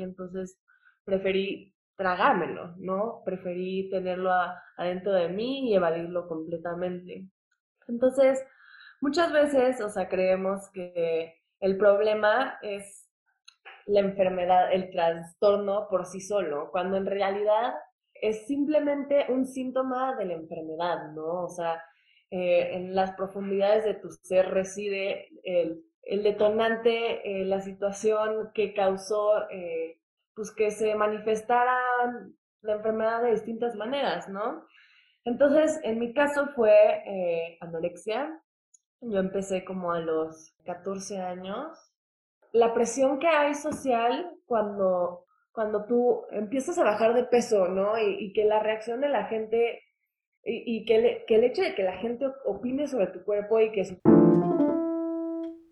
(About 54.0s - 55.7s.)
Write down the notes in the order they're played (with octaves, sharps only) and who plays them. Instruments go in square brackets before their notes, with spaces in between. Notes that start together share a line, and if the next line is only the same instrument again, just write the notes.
[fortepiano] E3 A3 D4 [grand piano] F3
[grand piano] F4
E4
D4
E4